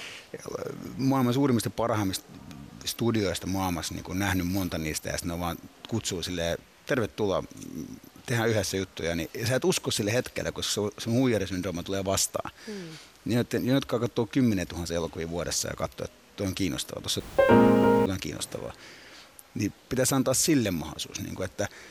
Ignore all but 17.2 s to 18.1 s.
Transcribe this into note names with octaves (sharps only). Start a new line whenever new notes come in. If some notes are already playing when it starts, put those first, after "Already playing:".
C5
A#2 G#3 C4 A#4
A#4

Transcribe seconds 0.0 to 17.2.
maailman suurimmista parhaimmista studioista maailmassa niin nähnyt monta niistä ja sitten ne vaan kutsuu silleen, tervetuloa, tehdään yhdessä juttuja, niin sä et usko sille hetkelle, koska se huijarisyndrooma tulee vastaan. Hmm. Niin, ne, jotka katsoo 10 000 elokuvia vuodessa ja katsoo, että tuo on kiinnostavaa, tuossa